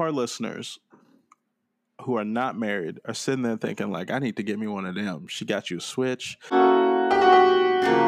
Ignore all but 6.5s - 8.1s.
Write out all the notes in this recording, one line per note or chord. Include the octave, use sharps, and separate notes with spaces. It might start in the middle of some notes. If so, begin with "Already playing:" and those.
Already playing: A#3 C#4 E4 F#4 A4
G4
F#4
G4
C#3 F3 A#3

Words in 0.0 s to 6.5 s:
our listeners who are not married are sitting there thinking like, I need to get me one of them. She got you a switch.